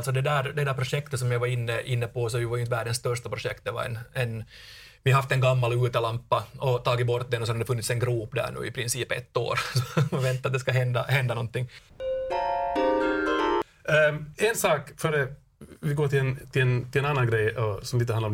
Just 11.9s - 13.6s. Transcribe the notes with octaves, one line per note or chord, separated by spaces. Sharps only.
C5
F#4 C#5 F5 A5 A#5
C#4 D#4 G4 G#4 C5 A#5
D#4 F#4 G4 F6 G6
A#4 D5 C6 E6
F4 G#4 D5 A5 A#5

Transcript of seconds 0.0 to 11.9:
Alltså det, där, det där projektet som jag var inne, inne på, så var ju inte världens största projekt. Det var en, en, vi har haft en gammal utelampa och tagit bort den och så har det funnits en grop där nu i princip ett år. Så man väntar att det ska hända, hända någonting.